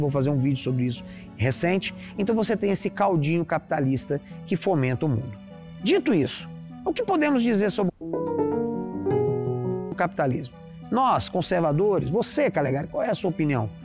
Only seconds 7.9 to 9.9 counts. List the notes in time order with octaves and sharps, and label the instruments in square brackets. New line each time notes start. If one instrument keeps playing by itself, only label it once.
[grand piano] E3
B4
G2
A#4
D3 A4
D3 A#3 A#4
F#3
G2
G4
B2 G#4
B2
B2
F#3